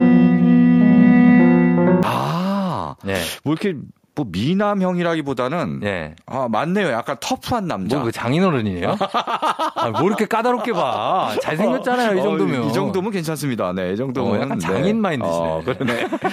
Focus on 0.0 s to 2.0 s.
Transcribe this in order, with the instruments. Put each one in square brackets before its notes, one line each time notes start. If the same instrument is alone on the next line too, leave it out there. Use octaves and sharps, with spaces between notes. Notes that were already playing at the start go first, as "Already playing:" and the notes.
Already playing: [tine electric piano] F3 F#3 [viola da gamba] B3
[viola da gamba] B3
[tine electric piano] G#3
F#3
F3
F3
F#3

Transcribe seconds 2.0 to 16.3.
아. 네. 뭐 이렇게 뭐 미남형이라기보다는 네. 아, 맞네요. 약간 터프한 남자. 뭐 그 장인어른이에요? 아, 뭐 이렇게 까다롭게 봐. 잘생겼잖아요, 이 어, 정도면. 이 정도면 괜찮습니다. 네, 이 정도면. 어, 약간 네. 장인 마인드시네. 어, 그러네.